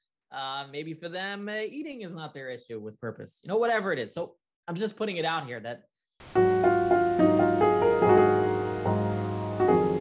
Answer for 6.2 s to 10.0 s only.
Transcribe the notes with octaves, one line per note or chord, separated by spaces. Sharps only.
G#2 F#3 F#4
F4
F4
G#2 F#3 D#4
F4
G#4
A#4
G#2 F#3 F#4 G#4
G#4
G#2 F#3
F#4
F2 D#3 F#3 G#4